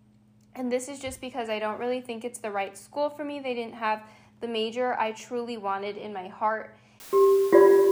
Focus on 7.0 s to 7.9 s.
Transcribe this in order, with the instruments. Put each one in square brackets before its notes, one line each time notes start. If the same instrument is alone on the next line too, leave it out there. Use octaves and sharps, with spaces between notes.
[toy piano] G4
[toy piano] F4 D5 B5 [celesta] G4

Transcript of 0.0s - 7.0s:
And this is just because I don't really think it's the right school for me. They didn't have the major I truly wanted in my heart.